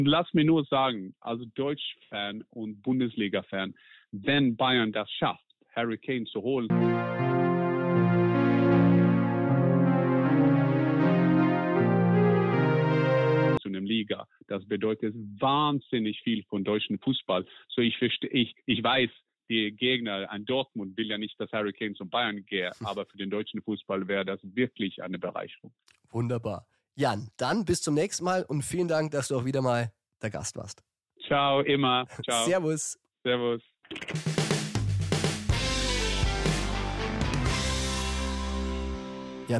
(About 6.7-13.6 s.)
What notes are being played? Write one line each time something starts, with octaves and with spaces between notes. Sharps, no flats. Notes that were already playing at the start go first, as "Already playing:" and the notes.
Already playing: A#2 F3
F4
C3 F3 F4
A#2 F3 F4
C#4
A#2 F3 C#4
C3 F3
C4
C3 D#3 C#4
C3 F3 D#4
F4
A#2 F3 G4
G#4
C3 D#3 A#4
C5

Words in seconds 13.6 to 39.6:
zu einem Liga, das bedeutet wahnsinnig viel von deutschen Fußball. So ich verstehe, ich, ich weiß, die Gegner, ein Dortmund will ja nicht, dass Harry Kane zum Bayern gehe, aber für den deutschen Fußball wäre das wirklich eine Bereicherung. Wunderbar. Jan, dann bis zum nächsten Mal und vielen Dank, dass du auch wieder mal der Gast warst. Ciao, immer. Ciao. Servus. Servus. Ja,